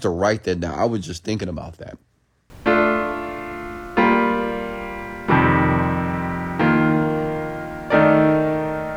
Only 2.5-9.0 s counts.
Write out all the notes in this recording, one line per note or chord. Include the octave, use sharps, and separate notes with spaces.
A3 D4 F4
G3 A#3 F4
F2 C3 D#3 G3
D#3 A#3 F4
D#3 A3 D#4 A#4 D5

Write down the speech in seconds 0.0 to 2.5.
to write that down. I was just thinking about that